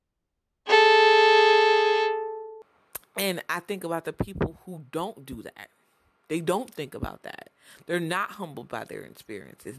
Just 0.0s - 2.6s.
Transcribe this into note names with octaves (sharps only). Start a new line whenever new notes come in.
G#4 A4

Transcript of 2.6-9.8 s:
And I think about the people who don't do that. They don't think about that. They're not humbled by their experiences.